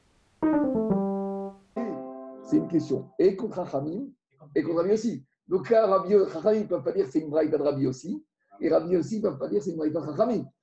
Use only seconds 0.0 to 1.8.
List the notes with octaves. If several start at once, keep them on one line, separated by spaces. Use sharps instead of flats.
D#4
D4
C4
A3
G3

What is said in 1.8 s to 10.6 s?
C'est une question. Et contre Hamim, et contre Rabbi aussi. Donc là, Rabbi, ne peuvent pas dire que c'est une braïta de Rabbi aussi. Et Rabbi aussi ne peuvent pas dire c'est une Braïta Chachamim.